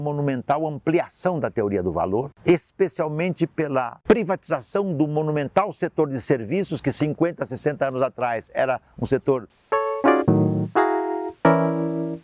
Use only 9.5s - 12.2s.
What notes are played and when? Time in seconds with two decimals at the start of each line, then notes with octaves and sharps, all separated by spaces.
9.72 A4 C#5 C#6
10.04 C#4 D#4 F4 F#4 G#4 D5
10.28 A2 D#3 F#3
10.75 E4 F#4 G#4 F5 A#5
11.45 E3 C#4 E4 A#4 D5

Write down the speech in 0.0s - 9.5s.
monumental ampliação da teoria do valor, especialmente pela privatização do monumental setor de serviços, que 50, 60 anos atrás era um setor